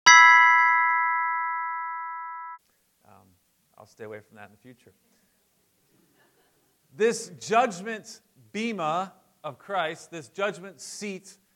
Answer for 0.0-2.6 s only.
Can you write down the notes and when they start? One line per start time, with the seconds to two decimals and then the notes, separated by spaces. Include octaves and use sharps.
0.06 B5 E6 G#6 B6 C7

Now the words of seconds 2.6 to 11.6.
um, I'll stay away from that in the future. This judgment bema of Christ, this judgment seat,